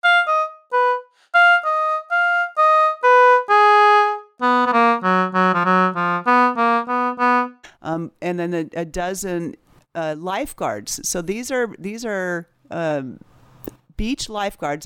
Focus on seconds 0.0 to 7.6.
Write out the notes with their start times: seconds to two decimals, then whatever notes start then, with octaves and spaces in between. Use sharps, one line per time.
0.04 F5
0.27 D#5
0.73 B4
1.35 F5
1.65 D#5
2.11 F5
2.58 D#5
3.04 B4
3.50 G#4
4.42 B3
4.66 B3
4.73 A#3
5.03 F#3
5.34 F#3
5.54 F3
5.65 F#3
5.96 F3
6.27 B3
6.57 A#3
6.88 B3
7.19 B3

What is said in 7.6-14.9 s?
um, and then a, a dozen uh, lifeguards. So these are these are um, beach lifeguards